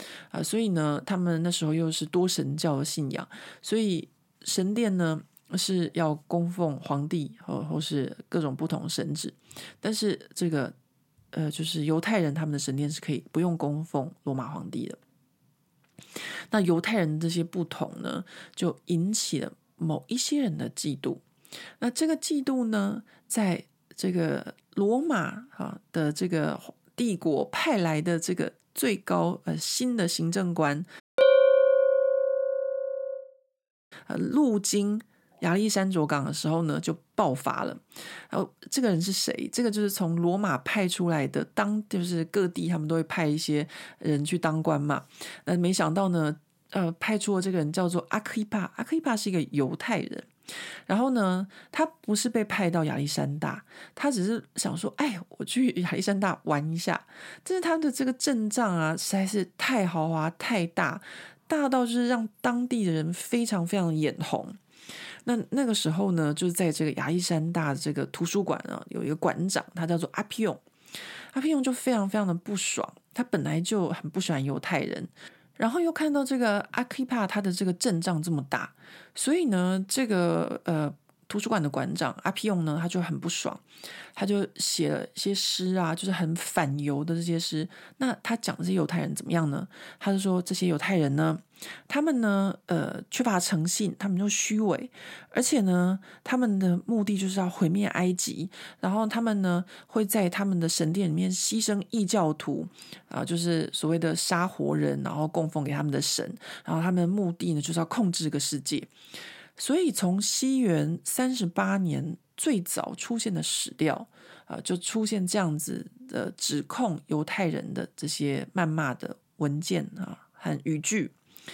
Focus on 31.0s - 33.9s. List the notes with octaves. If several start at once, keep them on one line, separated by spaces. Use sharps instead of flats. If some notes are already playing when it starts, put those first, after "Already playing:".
C5 C#5